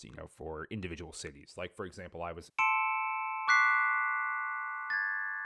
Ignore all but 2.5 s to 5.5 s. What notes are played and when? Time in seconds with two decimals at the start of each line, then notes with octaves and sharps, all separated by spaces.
2.59 A5 C6 E6 C#7 D7 E7
3.48 C#6 D6 F#6 B6 C7
4.90 G#6 A6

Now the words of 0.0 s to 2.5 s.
You know, for individual cities. Like for example, I was